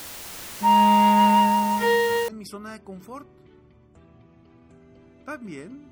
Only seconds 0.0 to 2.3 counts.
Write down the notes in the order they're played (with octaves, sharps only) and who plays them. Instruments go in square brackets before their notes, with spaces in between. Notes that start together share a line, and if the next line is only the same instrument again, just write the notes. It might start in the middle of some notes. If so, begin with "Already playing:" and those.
[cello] G#3 [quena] A#5
[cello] A#4